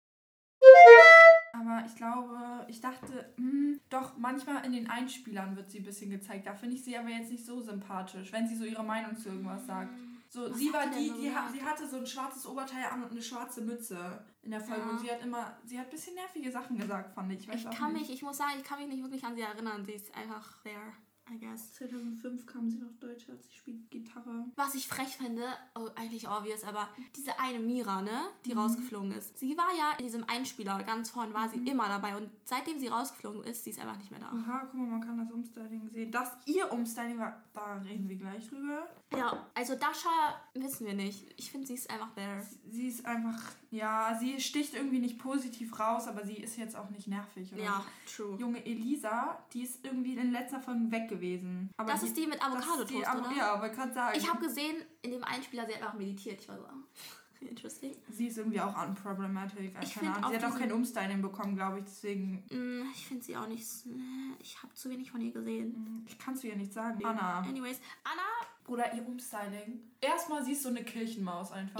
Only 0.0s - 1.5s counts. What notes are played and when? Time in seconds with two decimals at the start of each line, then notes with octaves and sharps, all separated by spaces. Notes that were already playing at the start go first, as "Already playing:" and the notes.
0.62 C5
0.74 F5
0.85 A#4
0.97 E5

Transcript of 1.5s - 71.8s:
Aber ich glaube, ich dachte, hm, doch, manchmal in den Einspielern wird sie ein bisschen gezeigt. Da finde ich sie aber jetzt nicht so sympathisch, wenn sie so ihre Meinung zu irgendwas sagt. So, Was sie hat war die, so die ha gesagt? sie hatte so ein schwarzes Oberteil an und eine schwarze Mütze in der Folge. Ja. Und sie hat immer, sie hat ein bisschen nervige Sachen gesagt, fand ich. Ich, Ich kann nicht. mich, ich muss sagen, ich kann mich nicht wirklich an sie erinnern. Sie ist einfach there, I guess. 2005 kam sie nach Deutschland, sie spielt Gitarre. Was ich frech finde, oh, eigentlich obvious, aber diese eine Mira, ne, die Mhm. rausgeflogen ist. Sie war ja in diesem Einspieler, ganz vorn war Mhm. sie immer dabei und seitdem sie rausgeflogen ist, sie ist einfach nicht mehr da. Aha, guck mal, man kann das Umstyling sehen. Das ihr Umstyling war, da reden wir gleich drüber. Ja, also Dasha wissen wir nicht. Ich finde, sie ist einfach there. Sie ist einfach, ja, sie sticht irgendwie nicht positiv raus, aber sie ist jetzt auch nicht nervig. Oder? Ja, true. Junge Elisa, die ist irgendwie in letzter Folge weg gewesen. Aber Das ist die mit Avocado-Toast, die Avo- oder? Ja, aber gerade sagen. Ich habe gesehen, in dem Einspieler, sie hat einfach meditiert. Ich war so, ah, interesting. sie ist irgendwie auch unproblematic. Ich keine Ahnung. auch Sie hat auch kein Umstyling bekommen, glaube ich. Deswegen, Mm, Ich finde sie auch nicht. äh, Ich habe zu wenig von ihr gesehen. ich kann es dir nicht sagen. Anna. Anyways, Anna, Bruder, ihr Umstyling. Erstmal, sie ist so eine Kirchenmaus einfach.